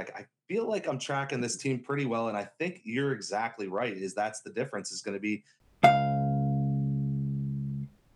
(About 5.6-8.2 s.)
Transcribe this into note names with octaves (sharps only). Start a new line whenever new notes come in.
C#2 F5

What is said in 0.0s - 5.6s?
I, I, feel like I'm tracking this team pretty well, and I think you're exactly right. Is that's the difference? Is going to be